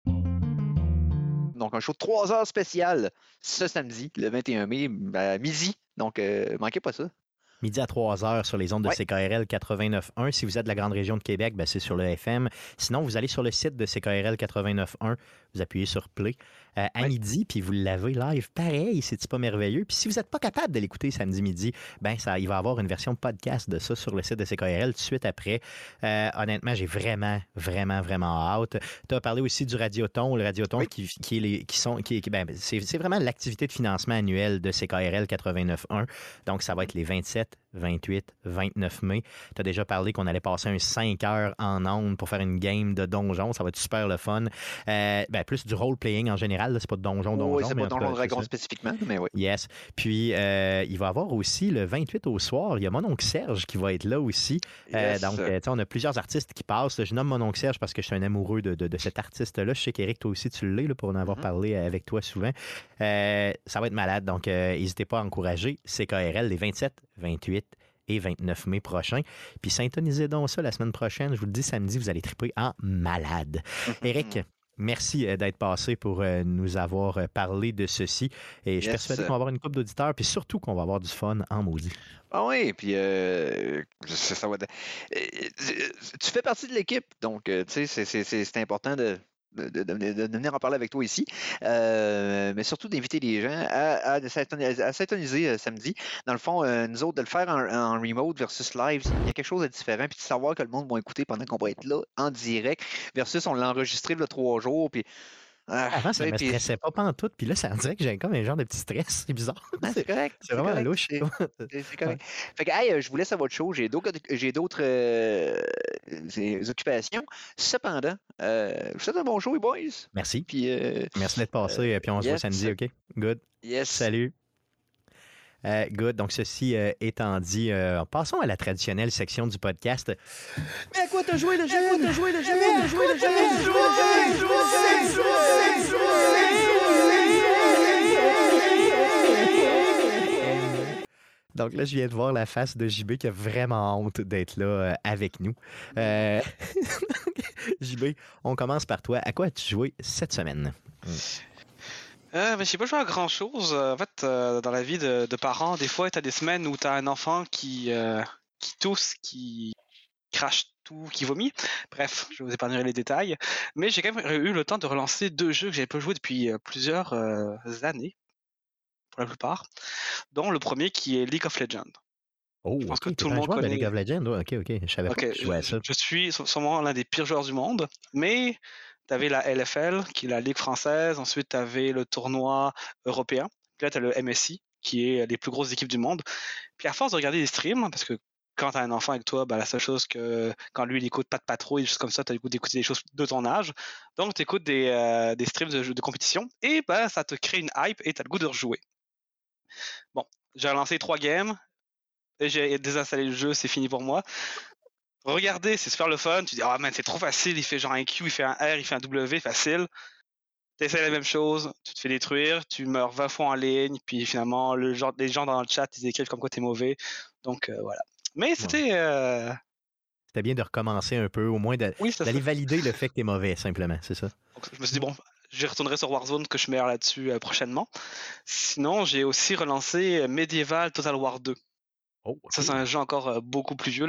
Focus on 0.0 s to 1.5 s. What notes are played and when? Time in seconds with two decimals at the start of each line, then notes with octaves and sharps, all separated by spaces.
0.07 F2 C4
0.25 C4
0.42 D3 A#3
0.58 G#3
0.76 D#2 F3
1.11 D3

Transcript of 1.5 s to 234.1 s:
Donc, un show de 3 heures spécial ce samedi, le 21 mai, à midi. Donc, manquez pas ça. Midi à 3 heures sur les ondes de Ouais. CKRL 89.1. Si vous êtes de la grande région de Québec, ben, c'est sur le FM. Sinon, vous allez sur le site de CKRL 89.1, vous appuyez sur Play euh, à Ouais. midi, puis vous l'avez live. Pareil, c'est pas merveilleux. Puis si vous n'êtes pas capable de l'écouter samedi midi, ben ça, il va y avoir une version podcast de ça sur le site de CKRL tout de suite après. Euh, honnêtement, j'ai vraiment, vraiment, vraiment hâte. Tu as parlé aussi du Radioton, le Radioton Oui. qui, qui est les, qui sont, qui, qui- ben, c'est, c'est vraiment l'activité de financement annuel de CKRL 89.1. Donc, ça va être les 27, 28, 29 mai. Tu as déjà parlé qu'on allait passer un 5 heures en ondes pour faire une game de donjon. Ça va être super le fun. Euh, ben, plus du role-playing en général. C'est pas de donjon, donjon. oui, c'est pas Donjon Dragon spécifiquement, mais oui. Yes. Puis, euh, il va y avoir aussi le 28 au soir, il y a mon oncle Serge qui va être là aussi. Euh, Yes. donc, euh, tu sais, on a plusieurs artistes qui passent. Je nomme mon oncle Serge parce que je suis un amoureux de, de- de cet artiste-là. Je sais qu'Éric, toi aussi, tu l'es, pour en avoir Mhm. parlé avec toi souvent. Euh, ça va être malade. Donc, n'hésitez pas à encourager CKRL les 27, 28 et 29 mai prochain. Puis syntonisez donc ça la semaine prochaine. Je vous le dis, samedi, vous allez triper en malade. Eric, Merci euh, d'être passé pour euh, nous avoir euh, parlé de ceci. Et je suis Yes. persuadé qu'on va avoir une couple d'auditeurs, puis surtout qu'on va avoir du fun en maudit. Ah oui, puis euh, ça, ça va tu fais partie de l'équipe, donc tu sais, c'est important de, de, venir en parler avec toi ici, Euh, mais surtout d'inviter les gens à, à, s'intoniser- euh, samedi. Dans le fond, euh, nous autres, de le faire en, en remote versus live, il y a quelque chose de différent, puis de savoir que le monde va écouter pendant qu'on va être là, en direct, versus on l'a enregistré le trois jours, puis... ah, Avant, ça sais, me puis- stressait pas tout, puis là, ça me dirait que j'ai comme un genre de petit stress. C'est bizarre. Ah, c'est correct. C'est vraiment correct, louche. c'est- correct. Fait que, hey, euh, je vous laisse à votre show. J'ai d'autres, j'ai d'autres euh, occupations. Cependant, euh, je vous souhaite un bon show, les boys. Merci. Puis, euh, Merci d'être passé, puis on se voit samedi, OK? Good. yes. Salut. Euh, good. Donc, ceci euh, étant dit, euh, passons à la traditionnelle section du podcast. Mais à quoi t'as joué le jeu? T'as joué le jeu? T'as joué le jeu? Donc là, je viens de voir la face de JB qui a vraiment honte d'être là euh, avec nous. Euh, JB, on commence par toi. À quoi as-tu joué cette semaine? Euh, mais j'ai pas joué à grand chose. En fait, euh, dans la vie de, de parents, des fois, t'as des semaines où t'as un enfant qui, euh, qui tousse, qui crache tout, qui vomit. Bref, je vous épargnerai les détails. Mais j'ai quand même eu le temps de relancer deux jeux que j'avais pas joué depuis euh, plusieurs euh, années, pour la plupart. Dont le premier qui est League of Legends. Oh, Je pense que tout le monde connaît. League of Legends. Ok, ok. Je savais pas Ok, que tu jouais à ça. je, je suis sûrement l'un des pires joueurs du monde, mais tu avais la LFL, qui est la Ligue française, ensuite tu avais le tournoi européen, puis là tu le MSI, qui est les plus grosses équipes du monde. Puis à force de regarder des streams, parce que quand tu as un enfant avec toi, bah, la seule chose que quand lui il écoute pas de patrouille, des choses comme ça, tu as le goût d'écouter des choses de ton âge. Donc tu écoutes des, euh, des streams de, de compétition et bah, ça te crée une hype et tu as le goût de rejouer. Bon, j'ai relancé trois games j'ai désinstallé le jeu, c'est fini pour moi. Regardez, c'est super le fun. Tu dis, ah man, c'est trop facile. Il fait genre un Q, il fait un R, il fait un W, facile. T'essaies la même chose, tu te fais détruire, tu meurs 20 fois en ligne, puis finalement, le genre, les gens dans le chat, ils écrivent comme quoi t'es mauvais. Donc euh, voilà. Mais c'était. euh, C'était bien de recommencer un peu, au moins Oui, d'aller valider le fait que t'es mauvais, simplement, c'est ça. Donc, je me suis dit, bon, je retournerai sur Warzone que je mets là-dessus euh, prochainement. Sinon, j'ai aussi relancé Medieval Total War 2. Oh, Ça, c'est un jeu encore euh, beaucoup plus vieux.